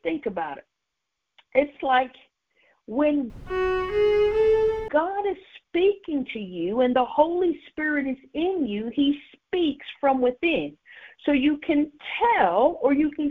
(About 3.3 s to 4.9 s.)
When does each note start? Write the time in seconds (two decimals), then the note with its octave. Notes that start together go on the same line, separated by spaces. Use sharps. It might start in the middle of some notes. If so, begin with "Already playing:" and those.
3.48 F#4
3.92 G#4
4.33 A4